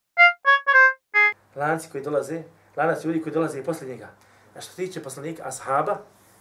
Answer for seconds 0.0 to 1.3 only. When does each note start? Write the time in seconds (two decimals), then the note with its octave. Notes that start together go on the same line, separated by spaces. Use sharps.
0.18 F5
0.46 C#5
0.67 C#5
0.74 C5
1.14 G#4